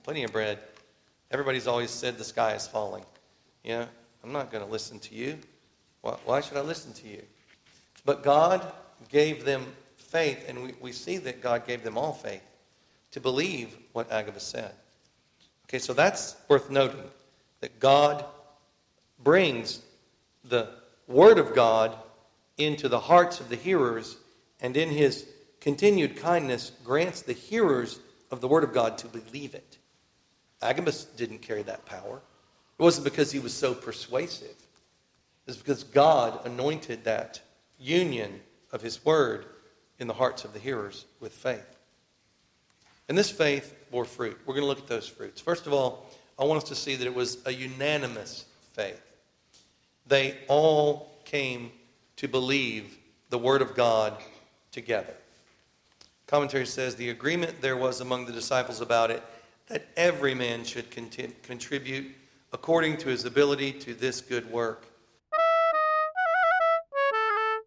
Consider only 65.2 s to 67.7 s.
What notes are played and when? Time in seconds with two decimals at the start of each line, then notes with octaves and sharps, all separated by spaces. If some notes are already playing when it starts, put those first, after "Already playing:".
65.33 D#5
65.38 E5
65.73 D#5
66.16 F#5
66.26 E5
66.35 F#5
66.43 E5
66.51 F#5
66.60 E5
66.95 C#5
67.12 A4
67.30 G#4
67.36 A4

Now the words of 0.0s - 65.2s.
plenty of bread. Everybody's always said the sky is falling. Yeah, I'm not going to listen to you. Why, why, should I listen to you? But God gave them faith, and we, we see that God gave them all faith to believe what Agabus said. Okay, so that's worth noting that God brings the Word of God into the hearts of the hearers, and in his continued kindness grants the hearers of the Word of God to believe it. Agabus didn't carry that power. It wasn't because he was so persuasive. It was because God anointed that union of his Word in the hearts of the hearers with faith. And this faith bore fruit. We're going to look at those fruits. First of all, I want us to see that it was a unanimous faith. They all came to believe the Word of God together. Commentary says the agreement there was among the disciples about it that every man should contribute according to his ability to this good work.